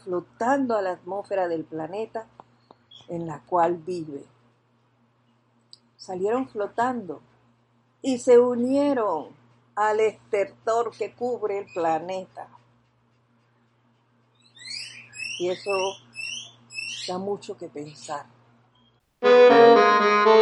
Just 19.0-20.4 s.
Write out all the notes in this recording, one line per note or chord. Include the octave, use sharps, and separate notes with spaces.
G#3 B3
C#3 A#3
G#3
G#3
A3